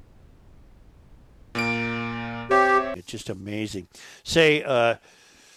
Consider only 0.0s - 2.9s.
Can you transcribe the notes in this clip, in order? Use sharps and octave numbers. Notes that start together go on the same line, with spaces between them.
A#2 A#3 D7
C4 G4 C#5 E5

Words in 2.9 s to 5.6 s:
It's just amazing. Say, uh,